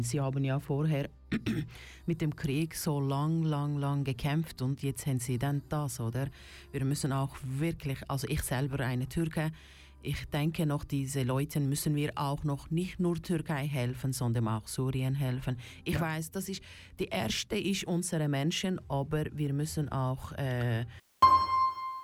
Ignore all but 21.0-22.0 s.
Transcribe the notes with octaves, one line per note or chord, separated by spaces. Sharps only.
C6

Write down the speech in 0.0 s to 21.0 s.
Sie haben ja vorher mit dem Krieg so lang, lang, lang gekämpft und jetzt haben sie dann das, oder? Wir müssen auch wirklich, also ich selber eine Türke, ich denke noch, diese Leute müssen wir auch noch nicht nur Türkei helfen, sondern auch Syrien helfen. Ich ja. weiß, das ist die erste ist unsere Menschen, aber wir müssen auch äh,